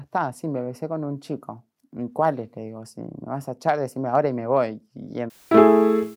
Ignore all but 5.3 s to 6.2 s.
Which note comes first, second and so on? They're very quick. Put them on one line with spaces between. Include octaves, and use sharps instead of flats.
E4 A3 G#4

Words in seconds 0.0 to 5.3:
está, sí, me besé con un chico. ¿Cuáles? Le digo, si me vas a echar, decime ahora y me voy. Y en